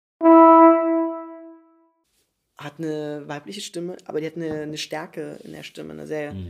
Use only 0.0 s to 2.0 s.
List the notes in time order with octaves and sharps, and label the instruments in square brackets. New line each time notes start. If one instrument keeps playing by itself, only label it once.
[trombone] E4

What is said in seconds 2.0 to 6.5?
hat eine weibliche Stimme, aber die hat eine, eine Stärke in der Stimme, eine sehr